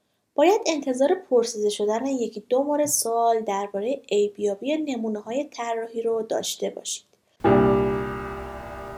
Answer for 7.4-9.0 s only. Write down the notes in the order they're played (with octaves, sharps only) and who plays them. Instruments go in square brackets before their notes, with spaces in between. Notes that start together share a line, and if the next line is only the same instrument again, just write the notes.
[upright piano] C2 A#2 G3 D4 G4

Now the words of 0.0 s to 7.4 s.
باید انتظار پرسیده شدن یکی دو مورد سوال درباره ایبیابی نمونه های طراحی رو داشته باشید.